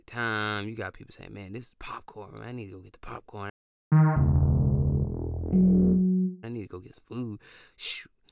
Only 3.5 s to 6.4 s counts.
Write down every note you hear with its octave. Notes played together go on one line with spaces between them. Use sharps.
D#3
E1 C#2
F#3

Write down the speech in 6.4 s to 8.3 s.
I need to go get some food." Shoot,